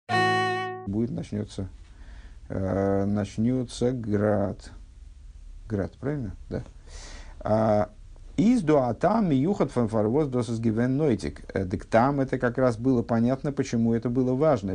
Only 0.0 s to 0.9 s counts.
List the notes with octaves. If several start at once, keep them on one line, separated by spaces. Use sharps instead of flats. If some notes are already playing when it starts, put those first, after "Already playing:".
A2 E3 F#4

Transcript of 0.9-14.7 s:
будет, начнется, начнется град. Град, правильно? Да. Из дуатам юхат фанфарвоз досас гивен нойтик. Э, так там это как раз было понятно, почему это было важно.